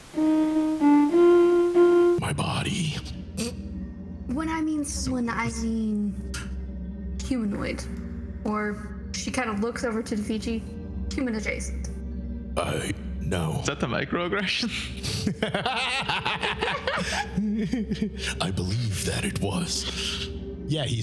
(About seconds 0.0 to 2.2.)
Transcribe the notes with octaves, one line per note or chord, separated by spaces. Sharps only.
D#4
D4
F4
F4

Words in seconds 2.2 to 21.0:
my body. When I mean someone, I mean humanoid. Or she kind of looks over to Fiji, human adjacent. I no. Is that the microaggression? I believe that it was. Yeah, he